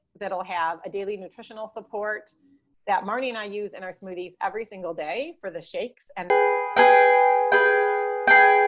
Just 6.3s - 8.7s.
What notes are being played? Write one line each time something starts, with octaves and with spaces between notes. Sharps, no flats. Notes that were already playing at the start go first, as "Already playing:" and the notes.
Already playing: G#4 B4 G5
G#4 B4 G5
G#4 B4 G5
G#4 B4 G5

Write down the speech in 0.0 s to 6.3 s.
that'll have a daily nutritional support that Marnie and I use in our smoothies every single day for the shakes, and